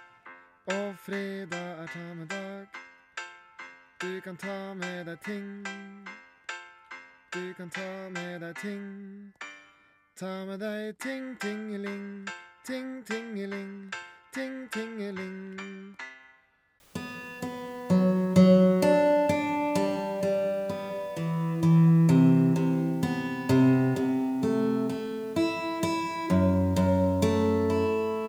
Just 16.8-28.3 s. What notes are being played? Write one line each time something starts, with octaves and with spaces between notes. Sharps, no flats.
B3
B3
F#3
F#3
D4
D4
G3
G3
B3
E3
E3
C3
C3
B3
C3
C3
A3
A3
E4
E4
F#2
F#2
A3
E4